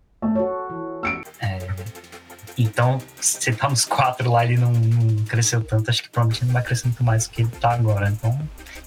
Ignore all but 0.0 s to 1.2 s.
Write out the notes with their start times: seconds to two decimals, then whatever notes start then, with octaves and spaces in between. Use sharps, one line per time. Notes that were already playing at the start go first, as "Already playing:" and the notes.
0.22 A3
0.35 F#4 A4 C#5
0.70 E3
1.03 E6 C#7 D7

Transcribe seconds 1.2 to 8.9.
É, então, se tá nos quatro lá, ele não, não, cresceu tanto, acho que provavelmente ele não vai crescer muito mais do que ele tá agora. Então,